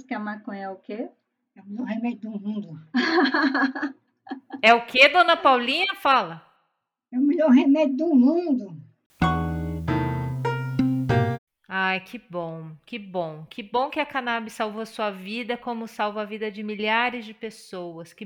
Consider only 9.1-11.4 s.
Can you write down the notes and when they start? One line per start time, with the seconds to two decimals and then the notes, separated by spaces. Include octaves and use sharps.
9.22 E2 D4 D#4 G#4 F#5 C#6
9.88 A2 C3 D#3 B3
10.45 A#4
10.79 C4
11.09 G#2 B2 A#3 G4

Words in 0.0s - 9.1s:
que a maconha é o quê? É o melhor remédio do mundo. É o que, dona Paulinha? Fala. É o melhor remédio do mundo.